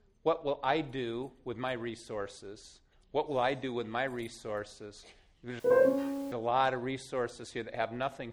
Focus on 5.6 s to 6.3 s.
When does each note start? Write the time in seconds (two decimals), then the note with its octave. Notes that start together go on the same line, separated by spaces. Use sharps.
5.64 B4
5.71 C5
5.79 C#5
5.85 C#4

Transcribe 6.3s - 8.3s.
a lot of resources here that have nothing